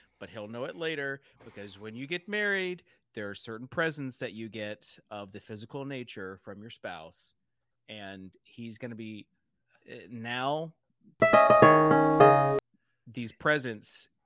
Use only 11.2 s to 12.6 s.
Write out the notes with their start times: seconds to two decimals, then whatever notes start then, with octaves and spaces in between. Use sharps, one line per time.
11.22 E5
11.33 C#4 D#5
11.50 D#5
11.62 D#3 C#5
11.91 C#4
12.20 C#3 D#5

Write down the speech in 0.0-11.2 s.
but he'll know it later because when you get married, there are certain presents that you get of the physical nature from your spouse. And he's going to be uh, now,